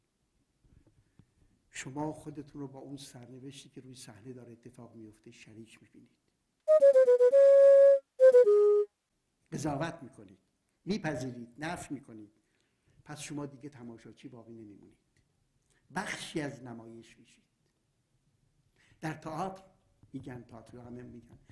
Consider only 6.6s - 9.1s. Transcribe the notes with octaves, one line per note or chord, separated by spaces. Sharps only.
D#5
C#5
C5
B4
B4
C#5
C5
B4
G#4